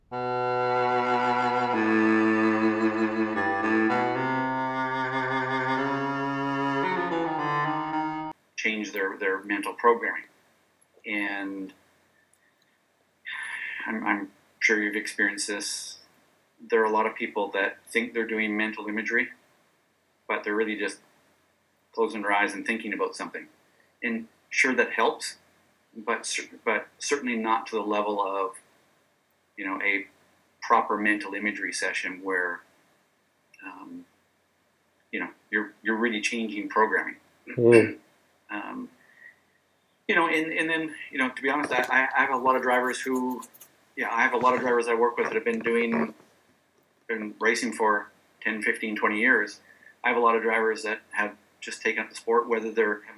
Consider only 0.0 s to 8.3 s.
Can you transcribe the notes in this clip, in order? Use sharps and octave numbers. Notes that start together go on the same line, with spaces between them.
B2
A2
G2
A2
B2
C3
C#3
F#3
F3
E3
D#3
D3
D#3
D#3